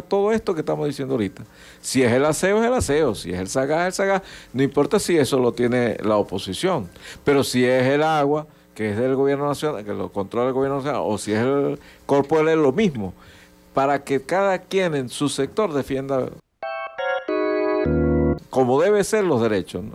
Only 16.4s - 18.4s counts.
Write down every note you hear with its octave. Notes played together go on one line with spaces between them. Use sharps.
E5 G5 C#6
C5 C#5 F#5 A#5 F6 G#6
D#4 F#4 G#4 D#5 B5 C#6
D#2 D#3 A#3 C#4 F4 B4